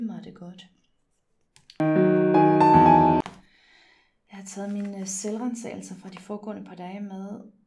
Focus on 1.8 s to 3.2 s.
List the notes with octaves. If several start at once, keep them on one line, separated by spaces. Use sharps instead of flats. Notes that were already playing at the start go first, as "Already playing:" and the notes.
Already playing: D#3
F#3
D#3 G#5
A5
E2
G#5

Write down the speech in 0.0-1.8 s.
mig det godt.